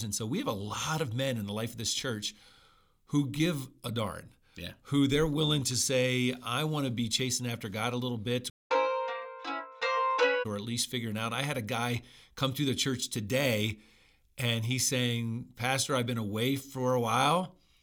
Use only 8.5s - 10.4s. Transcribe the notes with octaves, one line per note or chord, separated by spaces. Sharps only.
C#4 E4 A#4 C5
A#3
C#4 E4
A#3 A#4 C5
C#4 E4 B4 C#5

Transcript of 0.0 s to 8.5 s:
And so we have a lot of men in the life of this church who give a darn yeah. who they're willing to say, I want to be chasing after God a little bit